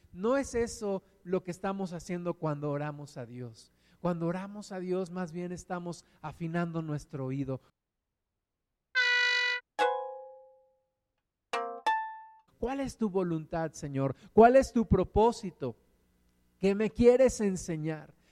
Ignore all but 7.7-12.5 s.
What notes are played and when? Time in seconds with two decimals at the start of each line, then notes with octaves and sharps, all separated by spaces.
8.97 B4
9.79 B4 C5 F#5 G#5
11.53 A#3 C4
11.86 A5